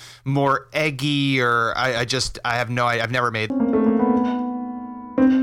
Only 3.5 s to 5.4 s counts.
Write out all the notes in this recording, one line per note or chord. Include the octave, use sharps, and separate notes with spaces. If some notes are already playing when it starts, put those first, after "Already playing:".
Already playing: C4 C#4
A#3
A3
A#3
B3
C4